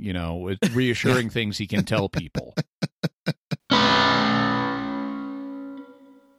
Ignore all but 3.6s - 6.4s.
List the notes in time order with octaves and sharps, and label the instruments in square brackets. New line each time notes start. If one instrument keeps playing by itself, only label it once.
[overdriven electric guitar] C#4 B4